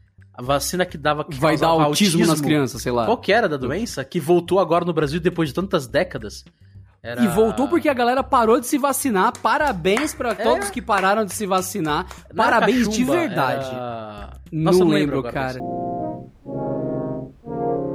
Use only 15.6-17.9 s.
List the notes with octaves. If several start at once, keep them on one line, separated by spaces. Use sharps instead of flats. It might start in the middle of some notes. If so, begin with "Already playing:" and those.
Already playing: C2 A#2 F3
D#4
C#2 C3 D#3 C#4
D#2 C#3 F3 A#3